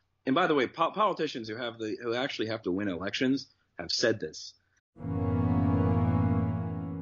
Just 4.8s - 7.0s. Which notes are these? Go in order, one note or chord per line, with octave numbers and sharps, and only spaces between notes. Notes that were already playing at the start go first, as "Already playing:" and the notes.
F#1 A2 E3 A#3 B3 C#4